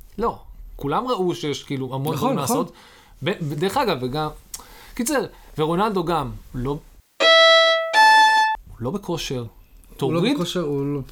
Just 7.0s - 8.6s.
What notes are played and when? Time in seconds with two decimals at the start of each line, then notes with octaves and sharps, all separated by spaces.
7.20 E5
7.94 A5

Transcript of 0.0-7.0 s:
לא. כולם ראו שיש כאילו המון נכון, דברים נכון. לעשות. ב- דרך אגב, וגם, קיצר, ורונלדו גם, לא,